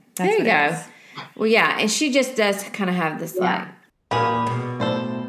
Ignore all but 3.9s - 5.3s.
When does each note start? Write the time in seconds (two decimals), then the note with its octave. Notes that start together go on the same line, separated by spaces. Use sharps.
4.11 E2 A#2 A#3 G4 G#4 A#4 B5
4.47 B2
4.80 A2 A4 C5 D5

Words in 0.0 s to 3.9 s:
That's There you what it go. is. Well, yeah, and she just does kind of have this like,